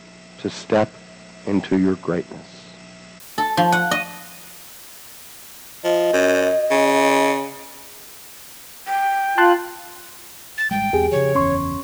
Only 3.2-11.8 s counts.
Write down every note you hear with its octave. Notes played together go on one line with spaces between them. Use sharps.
A4
F3
F#5
D#5
F3 D#5
F#2
C#3
G5
F4 A5 C6 F#6
A6
G#1 G3 G#3 G5
E2 G#3 C4 G4 G#4
C#3 E3 F3 C#5
F#1 E2 C#4 C6 C#6